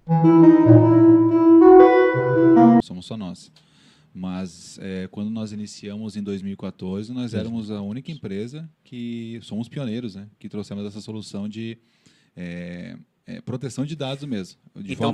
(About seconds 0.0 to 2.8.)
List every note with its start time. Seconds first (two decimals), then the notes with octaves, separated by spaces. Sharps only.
0.10 E3
0.24 E4
0.43 D#4
0.66 A#2
0.81 E4
1.31 E4
1.61 F#4
1.79 B4
2.15 C3
2.36 E4
2.56 A#3